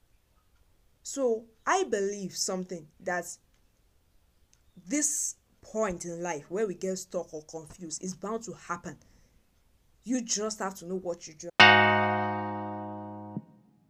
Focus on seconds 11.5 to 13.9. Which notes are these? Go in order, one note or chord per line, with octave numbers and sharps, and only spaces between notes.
G#2 D#4 F#4 F5 F#5